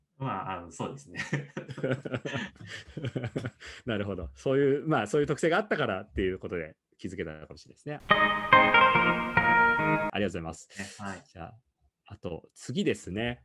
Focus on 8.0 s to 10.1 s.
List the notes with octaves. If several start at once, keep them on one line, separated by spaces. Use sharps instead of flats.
G#3 D#4 D#5
G#3 C4 D#4 C5
A#4
C5
F3 A#3 D#4 A#4
F3 A#3 D#4 A#4
D#3 G#3 D#4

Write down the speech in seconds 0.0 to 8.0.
まあ、あのそうですね。なるほど。そういう、まあそういう特性があったからっていうことで気づけたかもしれないですね。